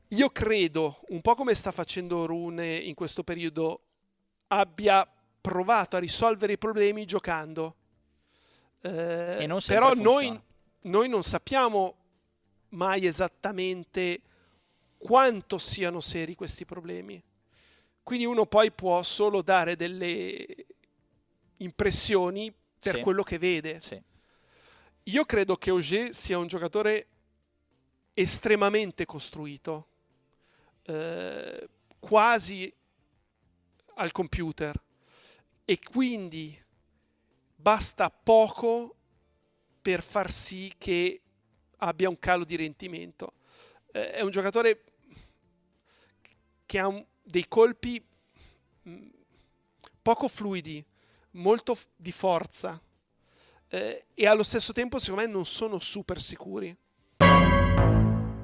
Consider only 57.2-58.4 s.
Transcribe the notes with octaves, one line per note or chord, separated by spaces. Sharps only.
G1 F2 C#5 B5 G6 C7
A1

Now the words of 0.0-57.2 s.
Io credo, un po' come sta facendo Rune in questo periodo, abbia provato a risolvere i problemi giocando. Eh, e non però noi, noi non sappiamo mai esattamente quanto siano seri questi problemi. Quindi uno poi può solo dare delle impressioni per sì. quello che vede. Sì. io credo che Auger sia un giocatore estremamente costruito, eh, quasi al computer, e quindi basta poco per far sì che abbia un calo di rendimento. Eh, è un giocatore che ha un, dei colpi mh, poco fluidi, molto f- di forza eh, e allo stesso tempo secondo me non sono super sicuri.